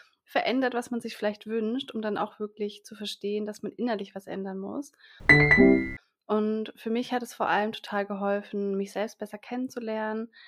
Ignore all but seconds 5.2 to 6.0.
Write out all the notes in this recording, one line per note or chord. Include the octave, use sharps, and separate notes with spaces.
D3 B6
C7
B6
G3 C4 E4